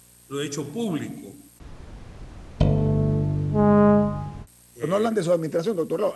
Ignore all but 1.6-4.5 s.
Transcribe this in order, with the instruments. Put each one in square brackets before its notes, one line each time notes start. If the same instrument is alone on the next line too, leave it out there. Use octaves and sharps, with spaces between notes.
[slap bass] G1 [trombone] A3
[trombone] G#3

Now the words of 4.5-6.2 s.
Pero no hablan de su administración, doctor.